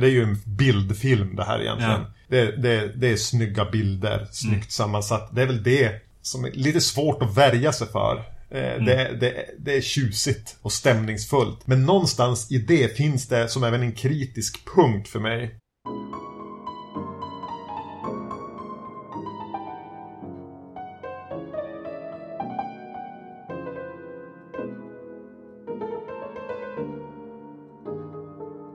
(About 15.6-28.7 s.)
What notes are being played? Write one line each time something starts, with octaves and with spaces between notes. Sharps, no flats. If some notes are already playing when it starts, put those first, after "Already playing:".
C#2 B2 G#3 C#4 E4 B5
C#6
C6
B5
F#2 D3 G3 A#3 D4 C6
B5
B5
A#5
G#5
A5
C2 A#2 F3 G#3 C4 C#6
C#6
C6
C6
G#2 E3 G3 A#5
B5
A5
G5
F#5
F#2 C#3 F3
F#5
C5
C#2 C#3 E3 C#5
D#5
D5
E5
E5
B2 F#3 A3 C#4 G5
F#5
G5
F#5
F2 C#3 E3 C5
B4
C5
C5
B2 G#3 C4 E4 B4
A#2 F3 G#3 B3 A#4
A4
A#4
A4
C5
C#5
C5
B4
C5
D2 D3 G3 A#3 A#4
G2 D#3 G3 A#3 D4 G#4
G#4
A4